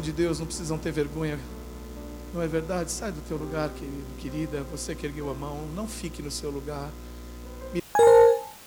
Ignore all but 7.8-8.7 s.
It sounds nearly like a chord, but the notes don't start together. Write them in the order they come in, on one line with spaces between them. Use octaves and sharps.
G#5 A#4 A5 C5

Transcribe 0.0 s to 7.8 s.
de Deus não precisam ter vergonha. Não é verdade? Sai do teu lugar, querido, querida. Você que ergueu a mão, não fique no seu lugar. Me